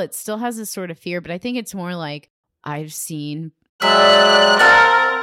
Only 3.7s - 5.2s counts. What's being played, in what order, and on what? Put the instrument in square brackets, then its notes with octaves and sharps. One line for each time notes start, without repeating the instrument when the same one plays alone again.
[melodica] F#3 G#3 [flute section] G4 D5 [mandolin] E5 [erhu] F#6
[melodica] C4 [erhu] A#4 [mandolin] F5 F#5 A5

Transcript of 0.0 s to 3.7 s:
it still has this sort of fear, but I think it's more like I've seen